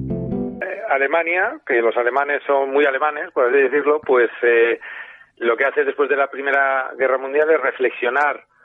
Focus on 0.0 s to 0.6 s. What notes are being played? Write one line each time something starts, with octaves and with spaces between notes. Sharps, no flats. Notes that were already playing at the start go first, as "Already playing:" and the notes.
Already playing: C2 C3
F3 A3
G3 B3